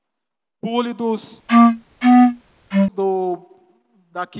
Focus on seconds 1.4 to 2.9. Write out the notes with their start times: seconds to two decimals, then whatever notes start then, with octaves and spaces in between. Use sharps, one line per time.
1.50 A#3
2.02 B3
2.72 G3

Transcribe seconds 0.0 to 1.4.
Pule dos,